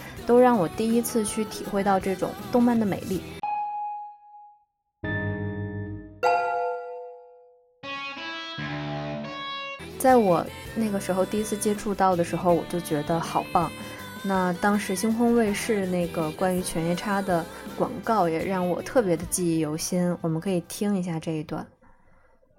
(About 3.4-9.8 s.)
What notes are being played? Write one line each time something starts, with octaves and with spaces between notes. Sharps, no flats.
G#5
G#1 G2 D#4 G#4 A6
B4 F5 G#5 A5
C#4
E4
D2
C#5